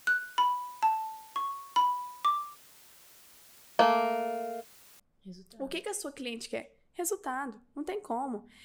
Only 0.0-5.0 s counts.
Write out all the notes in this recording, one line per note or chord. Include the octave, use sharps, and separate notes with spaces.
F#6
B5
A5
C#6
B5
D6
A3 A#3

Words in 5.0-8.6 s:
Resultado. O que, que a sua cliente quer? Resultado. Não tem como.